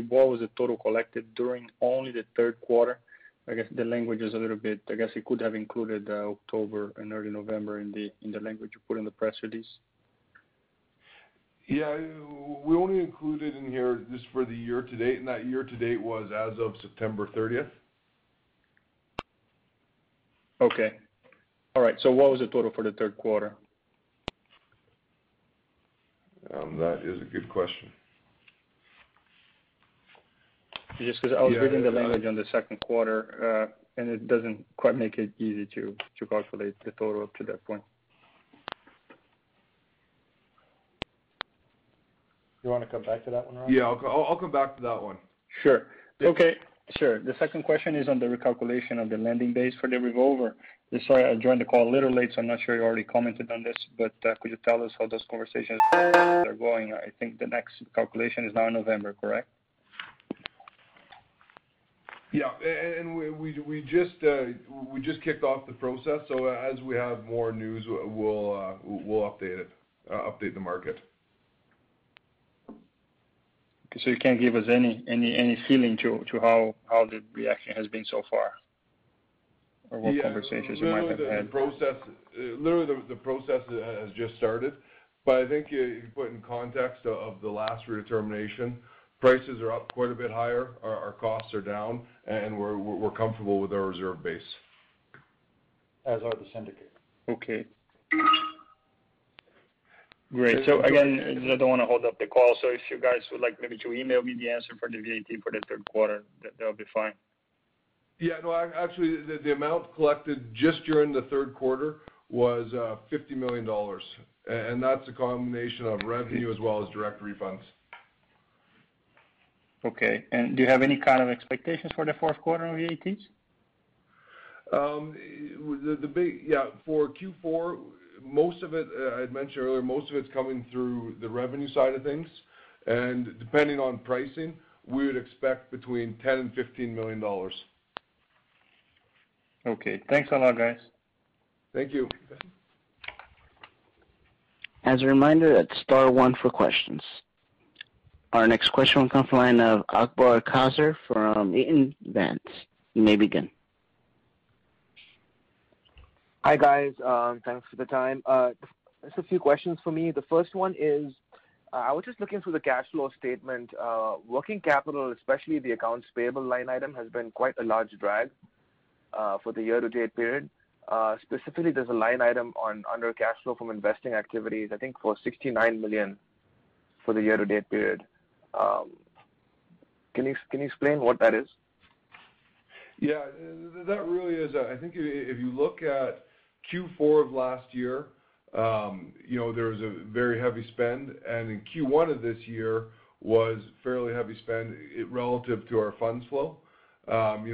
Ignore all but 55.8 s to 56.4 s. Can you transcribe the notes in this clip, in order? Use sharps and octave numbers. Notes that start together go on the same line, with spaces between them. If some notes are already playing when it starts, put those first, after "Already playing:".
Already playing: A5
F3
F3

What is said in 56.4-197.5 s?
are going? I think the next calculation is now in November, correct? Yeah. And and we we just uh we just kicked off the process, so as we have more news, we'll we'll update it. Uh update the market. Okay. So you can't give us any any any feeling to how the reaction has been so far? Or what conversations you might have had? Uh, literally, the the process has just started. But I think if you put in context of the last redetermination, prices are up quite a bit higher, our costs are down, and we're we're comfortable with our reserve base. As are the syndicate. Okay. Great. So again, I don't want to hold up the call, so if you guys would like maybe to email me the answer for the VAT for the third quarter, that, that'll be fine. Yeah, no, actually, the amount collected just during the third quarter was uh, 50 million dollars. And that's a combination of revenue as well as direct refunds. Okay. And Do you have any kind of expectations for the fourth quarter on VATs? Um, yeah. For Q4, most of it, uh, I had mentioned earlier, most of it's coming through the revenue side of things. And Depending on pricing, we would expect between 10 million and 15 million dollars. Okay. Thanks a lot, guys. Thank you. As a reminder, that's star one for questions. Our next question will come from the line of Akbar Kazir from Eaton Vance. You may begin. Hi, guys. Um, thanks for the time. Uh, just a few questions for me. The first one is, uh, I was just looking through the cash flow statement. Uh, working capital, especially the accounts payable line item, has been quite a large drag for the year-to-date period. Specifically, there's a line item on under cash flow from investing activities, I think for 69 million for the year-to-date period. Um can you explain what that is? Yeah. That really is, I think if you look at Q4 of last year, um you know there was a very heavy spend, and in Q1 of this year was fairly heavy spend relative to our funds flow. You